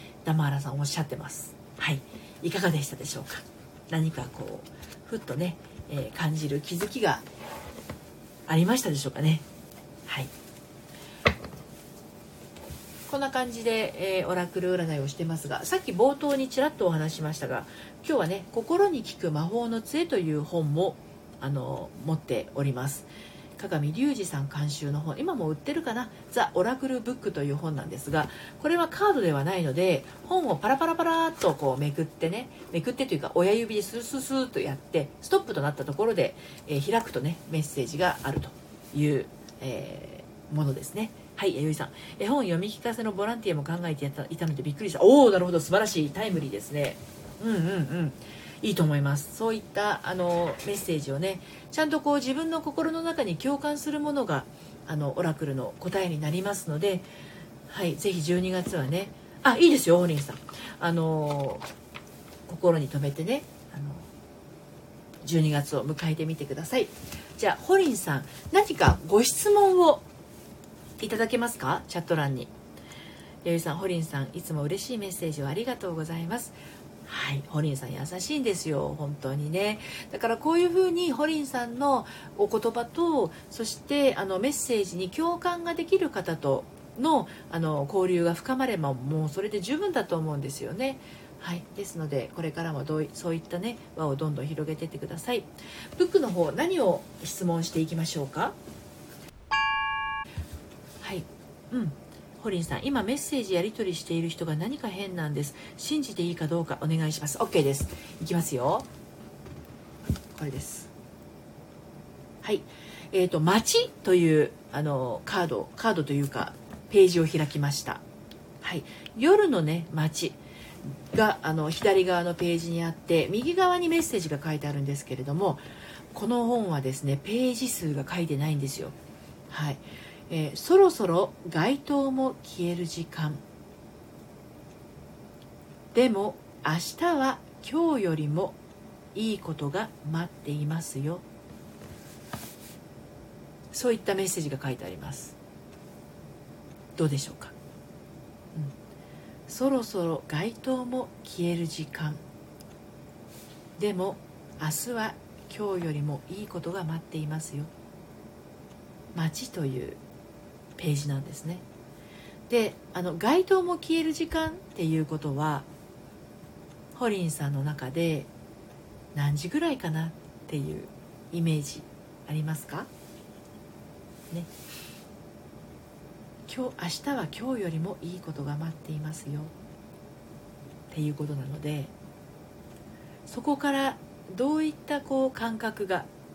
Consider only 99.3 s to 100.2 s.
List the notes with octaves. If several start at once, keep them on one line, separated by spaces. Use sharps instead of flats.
A5 C#6 G#6 D7 F7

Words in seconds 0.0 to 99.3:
生原さんおっしゃってます。はい。いかがでしたでしょうか？何かこうふっとね、えー、感じる気づきがありましたでしょうかね？はい。こんな感じで、えー、オラクル占いをしてますがさっき冒頭にちらっとお話しましたが今日はね「心に効く魔法の杖」という本もあの持っております鏡リュウジさん監修の本今も売ってるかな「ザ・オラクルブック」という本なんですがこれはカードではないので本をパラパラパラっとこうめくってねめくってというか親指でスースースーとやってストップとなったところで、えー、開くとねメッセージがあるという、えー、ものですねはい、えゆいさん。絵本読み聞かせのボランティアも考えていたのでびっくりした。おお、なるほど、素晴らしい。タイムリーですね。うんうんうん。いいと思いますそういったあのメッセージをねちゃんとこう自分の心の中に共感するものがあのオラクルの答えになりますので はいぜひ12月はね あいいですよホリンさんあの心に留めてねあの 12月を迎えてみてください じゃあホリンさん何かご質問をいただけますか？チャット欄に。よいさん、ホリンさん、いつも嬉しいメッセージをありがとうございます。はい、ホリンさん優しいんですよ本当にねだからこういうふうにホリンさんのお言葉とそしてあのメッセージに共感ができる方とのあの交流が深まればもうそれで十分だと思うんですよね。はい、ですのでこれからもどうそういったね輪をどんどん広げていってください。ブックの方何を質問していきましょうか？